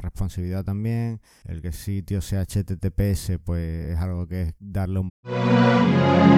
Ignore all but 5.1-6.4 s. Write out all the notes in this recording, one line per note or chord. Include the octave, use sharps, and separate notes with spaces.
B2 F#3 A#3 B4
F#2 C#3 F3 G#3 G#4